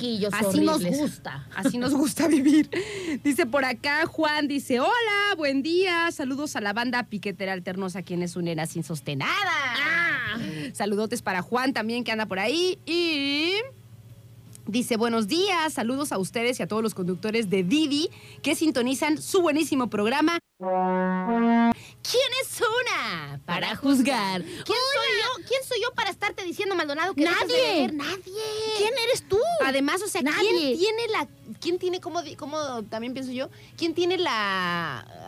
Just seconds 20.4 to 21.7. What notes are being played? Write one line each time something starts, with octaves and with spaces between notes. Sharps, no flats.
F#3
A#3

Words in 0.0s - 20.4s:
Chiquillos así nos gusta. Así nos gusta vivir. Dice por acá Juan, dice, hola, buen día. Saludos a la banda piquetera alternosa, quien es nena sin sostenada. Ah. Saludotes para Juan también, que anda por ahí. Y... Dice, buenos días, saludos a ustedes y a todos los conductores de Didi que sintonizan su buenísimo programa.